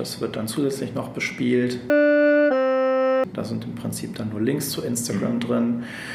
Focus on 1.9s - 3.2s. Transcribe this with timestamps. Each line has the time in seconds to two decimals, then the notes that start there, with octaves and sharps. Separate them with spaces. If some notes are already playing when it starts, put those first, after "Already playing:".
Already playing: D4
2.51 C4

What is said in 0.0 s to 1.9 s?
Das wird dann zusätzlich noch bespielt.